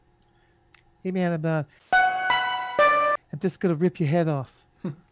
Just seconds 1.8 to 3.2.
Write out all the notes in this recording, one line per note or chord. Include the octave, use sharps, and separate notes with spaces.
F#5
B5
D5